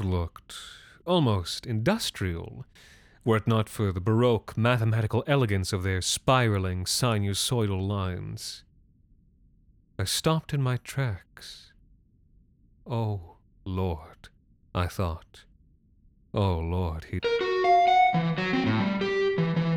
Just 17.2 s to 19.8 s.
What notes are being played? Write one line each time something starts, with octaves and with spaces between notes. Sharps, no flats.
A#4
F#4
F5
F#5
E3
F#3
C4
A2
G3
G4
E3
E3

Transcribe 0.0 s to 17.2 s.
looked almost industrial were it not for the baroque mathematical elegance of their spiraling sinusoidal lines. I stopped in my tracks. Oh, Lord, I thought. Oh, Lord, he